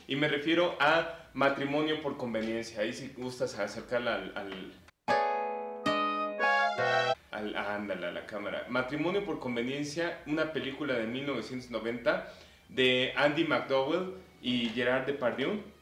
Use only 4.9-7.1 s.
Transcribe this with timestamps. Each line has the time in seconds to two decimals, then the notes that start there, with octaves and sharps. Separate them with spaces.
5.08 A3 B3 G#4 C#5 D5 G#5
5.86 G#3 D4 D#5 D#6
6.39 B4 C#5 F5 G#5
6.78 B2 F#4 C5 E5 G5